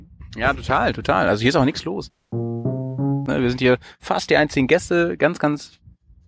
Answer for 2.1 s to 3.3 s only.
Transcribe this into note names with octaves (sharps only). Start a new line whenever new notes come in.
A#2
C3
C#3